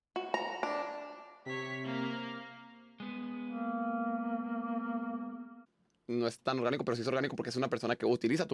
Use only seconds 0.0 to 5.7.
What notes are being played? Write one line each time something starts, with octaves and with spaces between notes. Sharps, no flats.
F#4
A#5
D4
C3 C#5 B6
A#3 F5
G#3 B3
A#3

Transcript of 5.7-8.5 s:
no es tan orgánico, pero sí es orgánico porque es una persona que utiliza tu